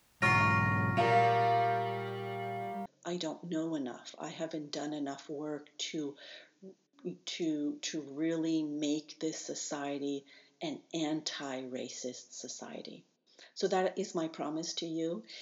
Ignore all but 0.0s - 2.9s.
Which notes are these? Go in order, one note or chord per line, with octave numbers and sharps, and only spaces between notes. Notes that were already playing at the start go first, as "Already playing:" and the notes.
B1 G#2 F#3 F4 C6 C#6 F6 A#6
A#2 G3 A#4 F5